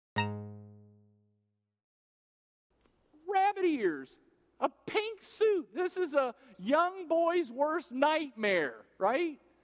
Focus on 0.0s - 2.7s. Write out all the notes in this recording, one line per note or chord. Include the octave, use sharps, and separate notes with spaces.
G#2 A#5 E7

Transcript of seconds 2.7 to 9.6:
rabbit ears, a pink suit. This is a young boy's worst nightmare, right?